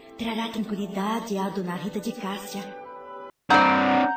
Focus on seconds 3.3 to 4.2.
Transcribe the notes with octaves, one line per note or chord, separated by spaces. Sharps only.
G2 C4 D4 D5 F#5 A#5 G6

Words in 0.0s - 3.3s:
trará tranquilidade à dona Rita de Cássia.